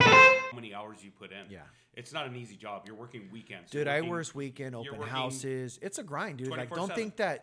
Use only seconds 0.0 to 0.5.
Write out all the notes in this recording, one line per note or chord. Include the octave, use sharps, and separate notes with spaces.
B4
A4
C5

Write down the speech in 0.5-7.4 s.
many hours you put in. Yeah. it's not an easy job. You're working weekends. Dude, You're I working- work weekend, open houses. It's a grind, dude. Like, don't think that.